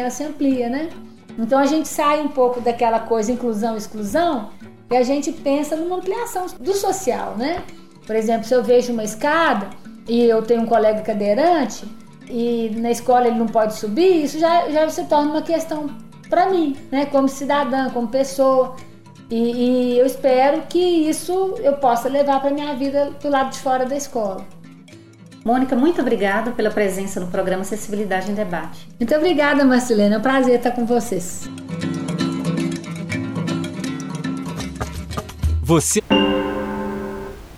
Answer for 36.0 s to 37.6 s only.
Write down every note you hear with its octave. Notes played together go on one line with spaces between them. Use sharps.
C#2 G3 D4 C5 F7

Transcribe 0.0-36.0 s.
ela se amplia, né? Então a gente sai um pouco daquela coisa inclusão-exclusão e a gente pensa numa ampliação do social, né? Por exemplo, se eu vejo uma escada e eu tenho um colega cadeirante e na escola ele não pode subir, isso já, já se torna uma questão para mim, né? Como cidadã, como pessoa. E, e eu espero que isso eu possa levar para minha vida do lado de fora da escola. Mônica, muito obrigada pela presença no programa Acessibilidade em Debate. Muito obrigada, Marcelena. É um prazer estar com vocês. Você